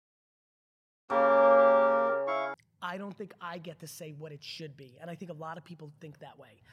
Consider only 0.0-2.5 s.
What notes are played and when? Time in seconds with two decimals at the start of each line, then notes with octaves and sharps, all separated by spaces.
1.10 C#3 A#3 G4 A#4
2.27 E4 F5 C#6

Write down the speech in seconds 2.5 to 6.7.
I don't think I get to say what it should be. And I think a lot of people think that way.